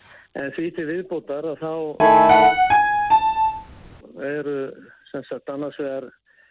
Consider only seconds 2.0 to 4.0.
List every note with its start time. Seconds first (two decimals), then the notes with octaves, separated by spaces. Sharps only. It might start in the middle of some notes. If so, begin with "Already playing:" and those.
Already playing: D#3 A3 E4 A4 G#5
2.29 F#5
2.70 G#5
3.10 A5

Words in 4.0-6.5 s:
eru sem sagt annars vegar